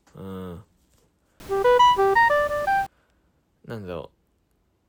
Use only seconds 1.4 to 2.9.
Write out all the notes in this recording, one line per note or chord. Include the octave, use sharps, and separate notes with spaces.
G4
B4
B5
G4
A#5
D5
D5
G5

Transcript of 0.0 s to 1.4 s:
うん。